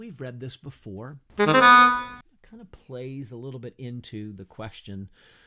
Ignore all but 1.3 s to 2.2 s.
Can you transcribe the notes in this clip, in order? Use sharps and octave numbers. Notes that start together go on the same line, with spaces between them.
G#3
D#3
C4
B3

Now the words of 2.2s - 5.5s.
It kind of plays a little bit into the question,